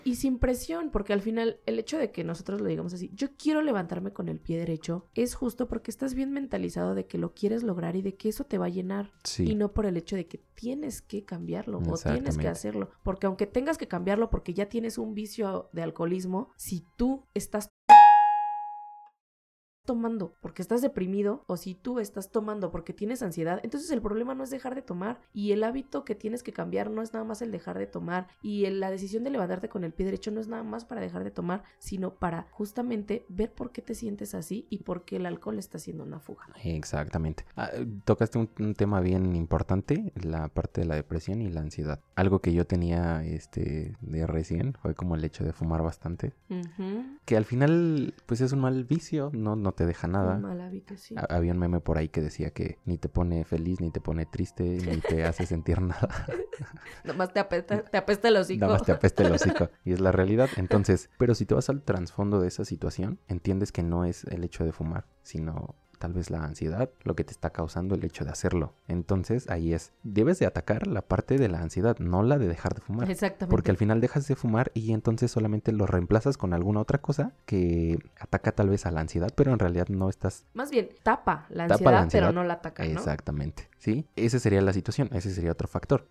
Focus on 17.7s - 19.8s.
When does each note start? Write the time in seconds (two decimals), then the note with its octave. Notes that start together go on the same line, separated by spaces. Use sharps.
17.89 G#5 A#5